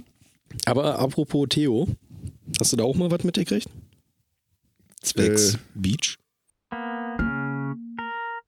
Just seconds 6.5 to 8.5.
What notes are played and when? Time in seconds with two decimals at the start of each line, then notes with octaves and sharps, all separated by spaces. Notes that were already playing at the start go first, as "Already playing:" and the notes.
6.72 A#3 B3
7.19 C#3 A#3 F6
7.99 A#4